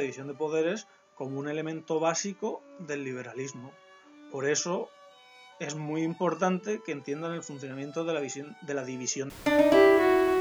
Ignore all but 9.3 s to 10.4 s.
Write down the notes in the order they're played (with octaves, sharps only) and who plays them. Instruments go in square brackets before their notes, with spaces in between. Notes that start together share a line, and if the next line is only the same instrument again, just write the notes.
[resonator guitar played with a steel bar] D4
D#4
[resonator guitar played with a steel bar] E4 [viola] G4
[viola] F#4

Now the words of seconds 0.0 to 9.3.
división de poderes como un elemento básico del liberalismo. Por eso es muy importante que entiendan el funcionamiento de la división